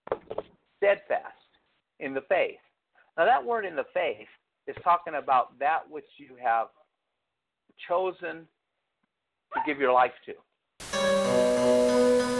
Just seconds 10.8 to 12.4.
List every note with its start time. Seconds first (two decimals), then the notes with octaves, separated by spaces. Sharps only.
10.93 G3 C#5
11.25 B2
11.57 B2
11.89 B3
12.20 B3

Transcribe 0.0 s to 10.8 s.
steadfast in the faith. Now that word in the faith is talking about that which you have chosen to give your life to